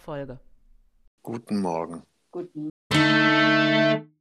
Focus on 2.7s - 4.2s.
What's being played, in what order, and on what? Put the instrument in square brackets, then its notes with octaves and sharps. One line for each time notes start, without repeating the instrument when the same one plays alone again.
[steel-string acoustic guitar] D3 D#4 [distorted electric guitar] A3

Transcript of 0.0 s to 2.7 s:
Folge. Guten Morgen. Guten